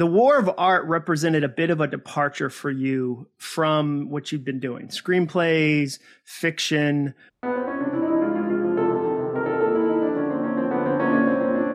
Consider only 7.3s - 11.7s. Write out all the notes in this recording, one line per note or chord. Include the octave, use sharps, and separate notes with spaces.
B3
C4
C#4
C3 D4
C3 E4
D#4
F3 E4
G#3 F4
G#3 F4
C3 F4
F3
C3 A4
C3
D#3
C3
C3 A#4
D#3 A4
A#3 A4
A#3 E4
D#3 D#4
F3 D4
D3 C#4
A#3 C4
A#3 C#4
F3 C4
D3 B3
D3 C4
A#3 C#4
D4
A#2 C#4
A#2 C4
A#2 C4
A#2 D4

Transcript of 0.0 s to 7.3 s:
The War of Art represented a bit of a departure for you from what you've been doing screenplays, fiction.